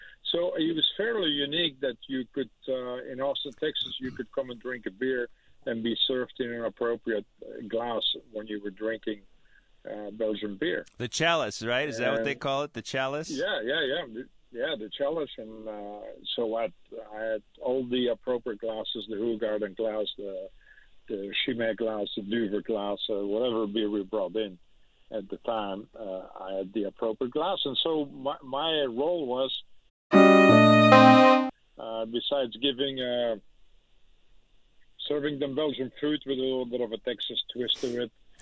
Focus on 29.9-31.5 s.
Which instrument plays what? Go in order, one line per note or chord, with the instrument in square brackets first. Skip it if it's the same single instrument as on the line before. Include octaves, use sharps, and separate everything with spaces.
[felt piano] G3 C#4 F#4 [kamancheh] D#5
[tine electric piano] A#2 A3 [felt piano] D4 D5
[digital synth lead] C4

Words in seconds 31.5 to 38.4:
uh, besides giving. Uh, Serving them Belgian food with a little bit of a Texas twist to it.